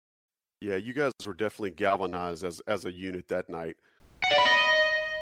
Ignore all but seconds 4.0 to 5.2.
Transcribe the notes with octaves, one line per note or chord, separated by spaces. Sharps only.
F#5
D5
B5
D#5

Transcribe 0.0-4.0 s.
Yeah, you guys were definitely galvanized as as a unit that night.